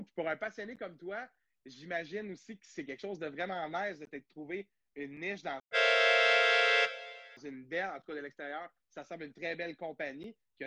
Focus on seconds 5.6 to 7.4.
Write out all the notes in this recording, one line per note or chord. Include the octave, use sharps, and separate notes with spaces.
A4 A#4 C5 C#5 E5 F5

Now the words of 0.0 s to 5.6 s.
Puis pour un passionné comme toi, j'imagine aussi que c'est quelque chose de vraiment nice de t'être trouvé une niche dans